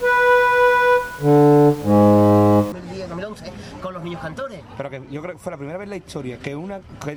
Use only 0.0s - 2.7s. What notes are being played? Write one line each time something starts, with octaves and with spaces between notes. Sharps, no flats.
B4
D3
G#2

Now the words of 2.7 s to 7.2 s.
2010, 2011, con los niños cantores. Pero que yo creo que fue la primera vez en la historia que una que